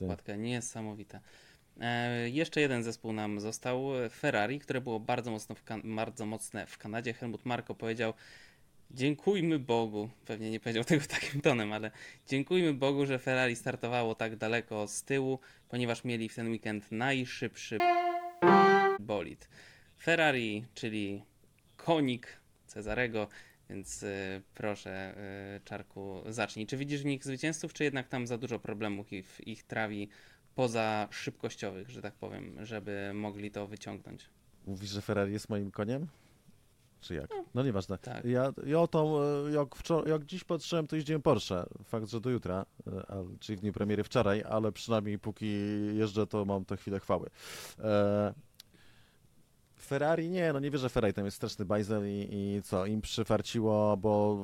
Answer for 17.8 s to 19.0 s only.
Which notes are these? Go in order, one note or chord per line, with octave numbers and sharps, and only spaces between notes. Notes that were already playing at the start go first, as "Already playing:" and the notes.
Already playing: F4
F3
G3 G4